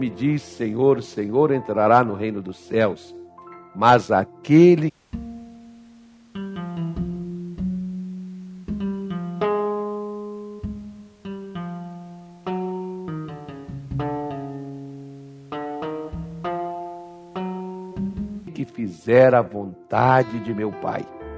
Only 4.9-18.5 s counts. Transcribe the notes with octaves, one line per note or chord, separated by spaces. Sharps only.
A#3
G3
F3
E3
F3
F#3
G#3
G3
F3
G#3
G#3
G3
F3
F#3
D#3
D3
C#3
C#3
C#3
D3
C#3
D3
D#3
E3
F3
F#3
G3
G#3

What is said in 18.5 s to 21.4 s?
que fizer a vontade de meu Pai.